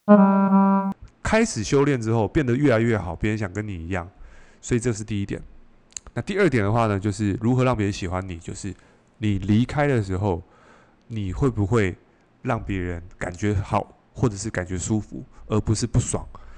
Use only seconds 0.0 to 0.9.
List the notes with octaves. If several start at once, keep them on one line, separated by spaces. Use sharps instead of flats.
G#3
G3
G3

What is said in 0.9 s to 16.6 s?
开始修炼之后，变得越来越好，别人想跟你一样，所以这是第一点。那第二点的话呢，就是如何让别人喜欢你，就是你离开的时候，你会不会让别人感觉好，或者是感觉舒服，而不是不爽。